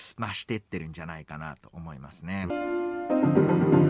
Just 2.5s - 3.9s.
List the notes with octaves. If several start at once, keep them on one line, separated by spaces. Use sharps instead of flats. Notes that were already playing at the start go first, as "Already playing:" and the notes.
Already playing: D4 F4
C4 D#4
D3 F3
D#3 G3
F3
D#3
D3 F3